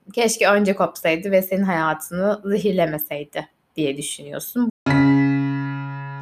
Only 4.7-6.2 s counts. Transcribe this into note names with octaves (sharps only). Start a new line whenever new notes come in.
C#3 B6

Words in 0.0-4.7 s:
keşke önce kopsaydı ve senin hayatını zehirlemeseydi diye düşünüyorsun.